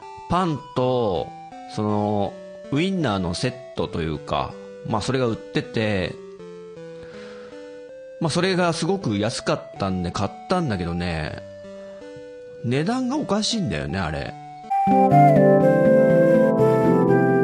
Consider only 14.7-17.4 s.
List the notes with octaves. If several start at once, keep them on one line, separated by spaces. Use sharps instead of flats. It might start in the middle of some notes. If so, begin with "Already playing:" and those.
Already playing: G5
G3 C4
D3 F5
E5
G3 C4 D5
E3 C5
A3 C4
E3
A3 C4
C3 A4
F3 B3 E4 G4
C3 G4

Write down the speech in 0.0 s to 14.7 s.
パンと、その、ウインナーのセットというか、まあそれが売ってて、まあそれがすごく安かったんで買ったんだけどね、値段がおかしいんだよね、あれ。